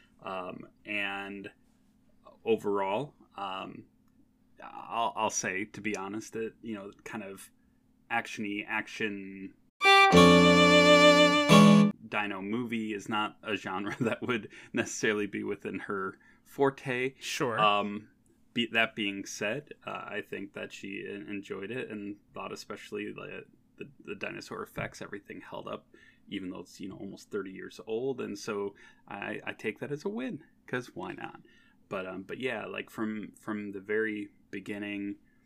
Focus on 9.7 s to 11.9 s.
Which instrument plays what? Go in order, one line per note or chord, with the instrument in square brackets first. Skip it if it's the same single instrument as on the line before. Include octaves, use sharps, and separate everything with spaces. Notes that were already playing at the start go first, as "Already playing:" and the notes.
[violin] G4 D6
[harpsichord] F2 C#4 [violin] D4 D5
[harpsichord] E3 G#3 C#4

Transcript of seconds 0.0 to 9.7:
Um, and overall, um, I'll, I'll say, to be honest, that you know, kind of actiony action